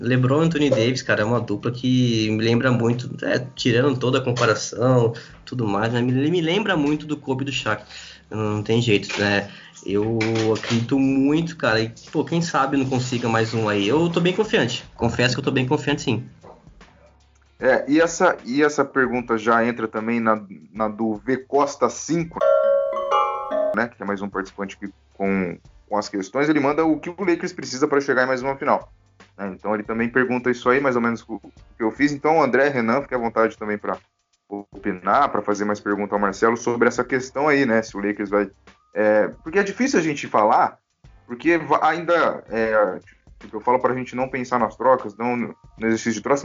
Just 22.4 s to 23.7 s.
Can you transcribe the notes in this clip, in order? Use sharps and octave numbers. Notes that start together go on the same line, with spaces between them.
B4 C#5 D#5 E5 C#6
C#5
F#4 C#6
G4 A#4 C5 G#5 C6 D6
C#4 D#5 E5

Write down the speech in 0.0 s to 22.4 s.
LeBron e Anthony Davis, cara, é uma dupla que me lembra muito, é, tirando toda a comparação, tudo mais, né, me, me lembra muito do Kobe do Shaq. Não tem jeito, né? Eu acredito muito, cara. E, pô, quem sabe não consiga mais um aí. Eu tô bem confiante. Confesso que eu tô bem confiante, sim. É, e essa, e essa pergunta já entra também na, na do V Costa 5,